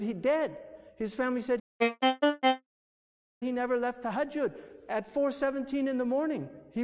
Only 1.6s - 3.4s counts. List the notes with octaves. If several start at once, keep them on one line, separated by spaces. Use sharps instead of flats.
A#3
C4
D4
C4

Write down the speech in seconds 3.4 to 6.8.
he never left tahajjud. At 4.17 in the morning, he